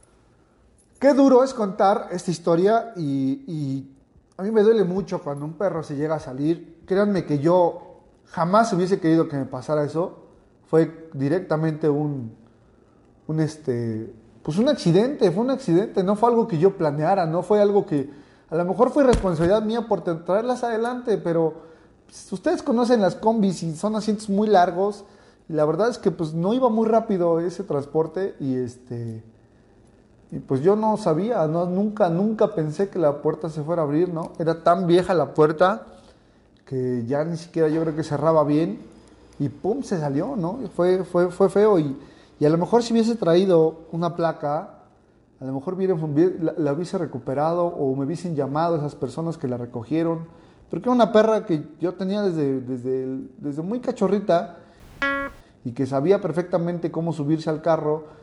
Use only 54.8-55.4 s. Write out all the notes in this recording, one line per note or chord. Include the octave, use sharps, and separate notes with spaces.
C#4